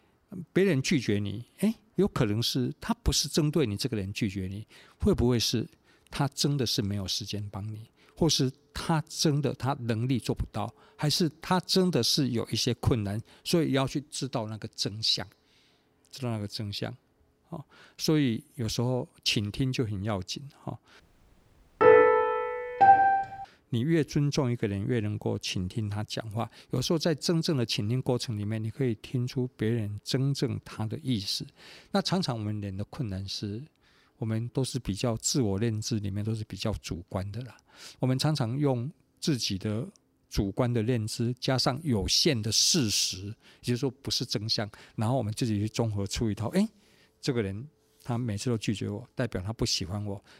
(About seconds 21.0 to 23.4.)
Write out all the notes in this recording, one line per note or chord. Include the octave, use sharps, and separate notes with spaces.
A4 B4
G5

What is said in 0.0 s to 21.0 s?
别人拒绝你，哎，有可能是他不是针对你这个人拒绝你，会不会是他真的是没有时间帮你，或是他真的他能力做不到，还是他真的是有一些困难，所以要去知道那个真相。知道那个真相。好，所以有时候倾听就很要紧。哈，